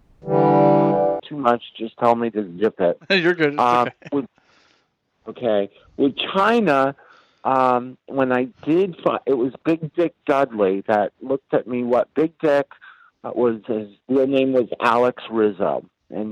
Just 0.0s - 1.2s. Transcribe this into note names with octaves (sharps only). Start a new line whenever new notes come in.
D3 E3 G3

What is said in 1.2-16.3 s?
too much, just tell me to zip it. you're good. Um, okay. with, okay. With Chyna, um, when I did, it was Big Dick Dudley that looked at me. What Big Dick uh, was, his real name was Alex Rizzo, and